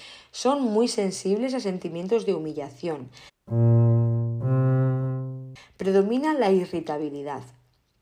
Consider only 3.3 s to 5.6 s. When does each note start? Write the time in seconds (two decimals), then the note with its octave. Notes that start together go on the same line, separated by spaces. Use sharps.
3.49 A#2
4.42 C3